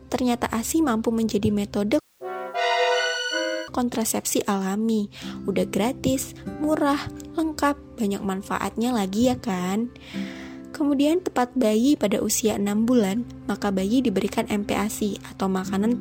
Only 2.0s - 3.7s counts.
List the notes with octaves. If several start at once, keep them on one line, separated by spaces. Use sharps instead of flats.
C3 G3 F#4
G4 B4 E5 F5 A#5
F#6
D#4 E4 C5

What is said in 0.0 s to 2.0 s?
ternyata ASI mampu menjadi metode